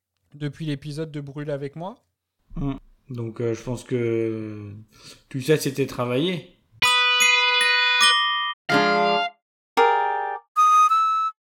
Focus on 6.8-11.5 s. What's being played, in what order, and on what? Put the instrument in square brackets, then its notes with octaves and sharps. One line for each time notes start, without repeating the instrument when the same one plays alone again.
[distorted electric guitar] B4 [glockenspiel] B5 D#6 F#7
[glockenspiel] C7 D#7
A#6
D6 A#6 G7
[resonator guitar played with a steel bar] F3 G#3 D4 [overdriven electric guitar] F5
[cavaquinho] G4 G#4 A#4 D5
[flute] D#6
E6